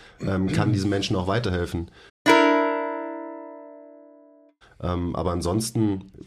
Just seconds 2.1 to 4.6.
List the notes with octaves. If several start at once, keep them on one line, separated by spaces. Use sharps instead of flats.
D4 E4 A#4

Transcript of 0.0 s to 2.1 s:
ähm, kann diesen Menschen auch weiterhelfen.